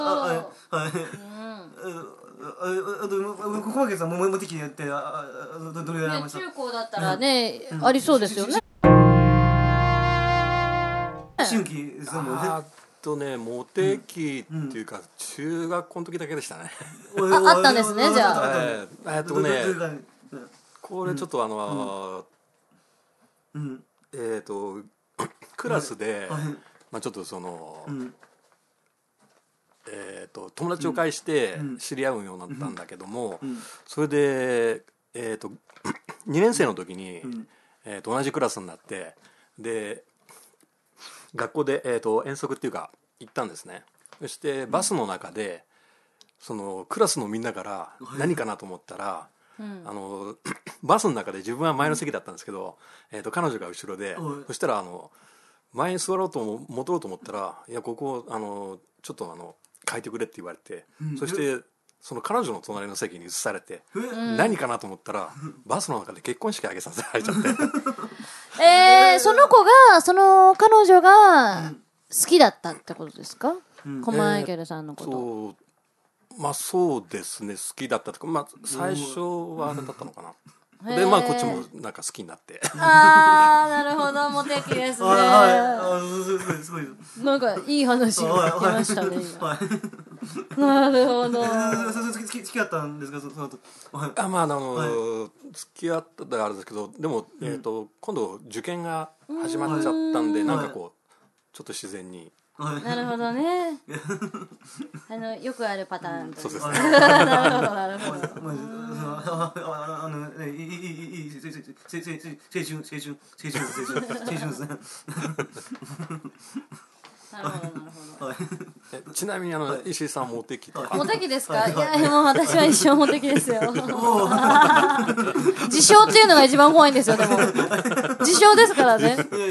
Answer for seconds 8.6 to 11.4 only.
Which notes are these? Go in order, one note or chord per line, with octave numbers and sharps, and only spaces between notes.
B1 D#3 F3 F4 C5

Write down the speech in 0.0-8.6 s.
はいはいうん。あと小牧さんももも的にやってあああどどれぐらいありねました？中高だったらね、ありそうですよね。